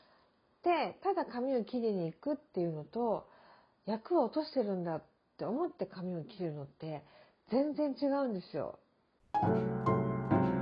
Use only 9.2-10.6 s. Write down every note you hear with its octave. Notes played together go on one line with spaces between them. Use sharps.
G#5
C2 C3 F#3 A3 F#5
C2 C3 F#3 A3 C6
C#2 C3 F#3 C4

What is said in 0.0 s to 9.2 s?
で、ただ髪を切りに行くっていうのと、役を落としてるんだって思って髪を切るのって全然違うんですよ。